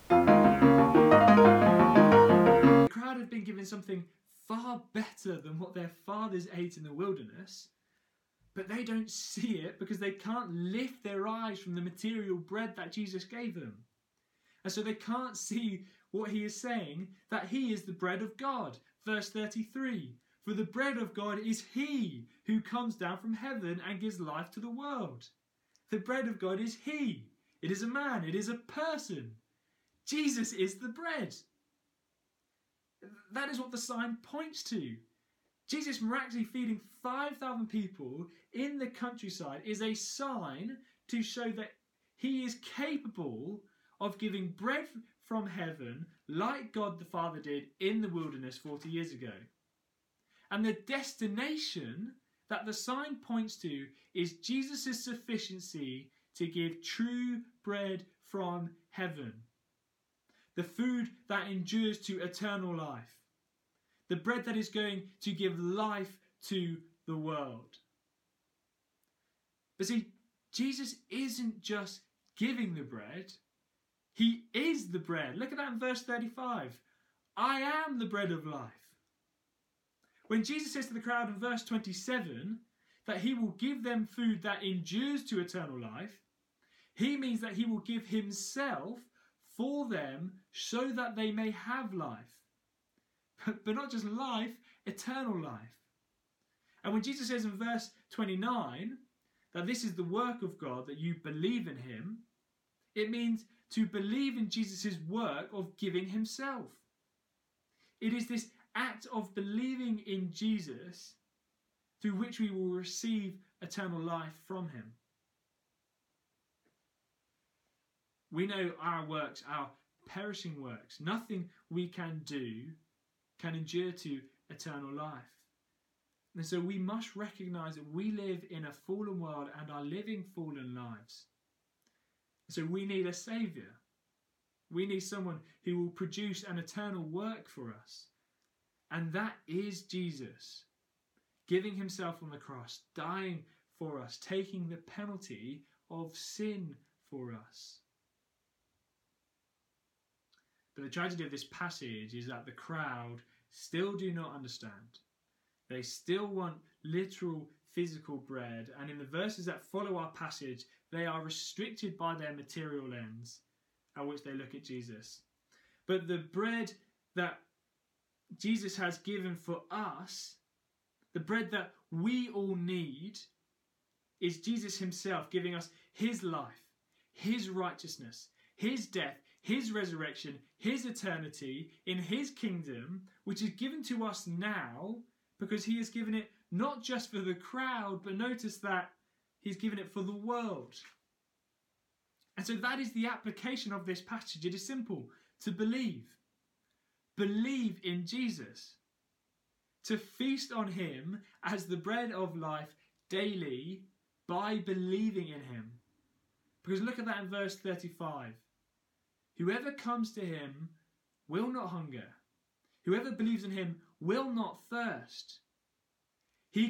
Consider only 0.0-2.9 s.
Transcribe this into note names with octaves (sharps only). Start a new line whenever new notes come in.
F2 F4
D#3 G#3 F4
C#2
C#3 A#3
D#2
D#3 A#3
G#2 D#5
F5
G#3 D#5
A#4
G#2 F4
F3 G#3
D#2
D#3 G#3
G#2 A#4
F3 G#3
C#2 A#4
C#3 A#3